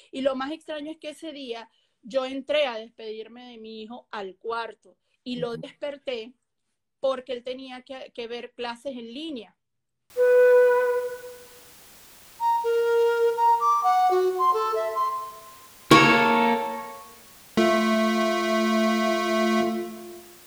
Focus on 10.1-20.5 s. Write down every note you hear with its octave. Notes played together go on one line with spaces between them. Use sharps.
B4
A#5
A#4
A#5
D6
F#5
F#4
C6
A4
E5
C6
A#3 A4 C#5
A3 F4